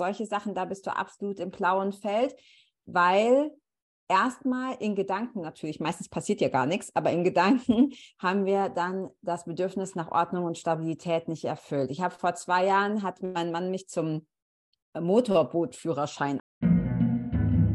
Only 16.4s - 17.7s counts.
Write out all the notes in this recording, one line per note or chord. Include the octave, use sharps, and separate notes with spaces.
D#1 A1 F3 A#3
B2
A#3 B3
D#2 G#2 B3
D1 G#2 E3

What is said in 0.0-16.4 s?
Solche Sachen, da bist du absolut im blauen Feld weil erstmal in Gedanken natürlich, meistens passiert ja gar nichts, aber in Gedanken haben wir dann das Bedürfnis nach Ordnung und Stabilität nicht erfüllt. Ich habe vor zwei Jahren, hat mein Mann mich zum Motorbootführerschein